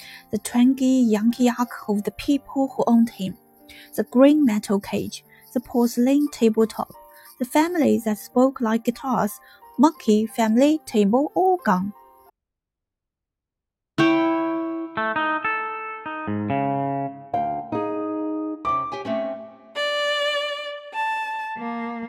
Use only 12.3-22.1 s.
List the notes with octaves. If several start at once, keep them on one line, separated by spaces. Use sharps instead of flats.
E4 C#5 G5
A3
D#4
A4
D#4
G#2
C#3
D2 F5 G5
D#4 G#4
C3 C#4 D6
G4 C#5 G#5
A3 C4 C#4
D5
A5
A#3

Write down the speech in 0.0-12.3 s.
The twangy Yankee yak of the people who owned him, the green metal cage, the porcelain tabletop, the family that spoke like guitars, monkey family table all gone.